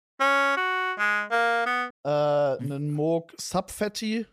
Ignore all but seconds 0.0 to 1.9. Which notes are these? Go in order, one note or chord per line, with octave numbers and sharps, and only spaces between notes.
C#4
F#4
G#3
A#3
B3